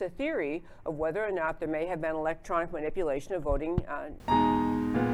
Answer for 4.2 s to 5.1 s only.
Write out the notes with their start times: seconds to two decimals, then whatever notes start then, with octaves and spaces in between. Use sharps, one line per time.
4.28 E2 B2 G#3 D#4 A#5
4.94 A#2 G#3 B3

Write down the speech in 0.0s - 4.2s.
the theory of whether or not there may have been electronic manipulation of voting uh,